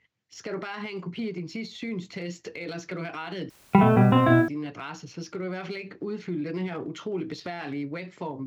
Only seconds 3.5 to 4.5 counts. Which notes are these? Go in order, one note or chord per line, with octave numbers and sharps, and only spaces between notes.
G3
B2 A3
B2 G3
B2 C4
B2 E4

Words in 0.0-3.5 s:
skal du bare have en kopi af din sidste synstest, eller skal du have rettet